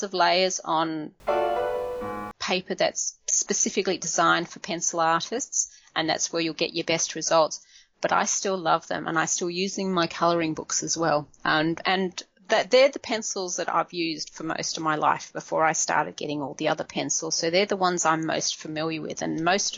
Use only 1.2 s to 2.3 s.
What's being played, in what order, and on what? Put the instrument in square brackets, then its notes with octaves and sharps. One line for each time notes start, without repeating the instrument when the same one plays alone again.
[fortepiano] F4 F#4 A4 D5
B4
G#2